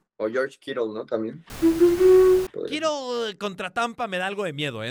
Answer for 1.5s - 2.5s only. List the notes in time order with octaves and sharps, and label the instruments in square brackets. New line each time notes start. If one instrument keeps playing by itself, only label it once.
[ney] E4
F4
F#4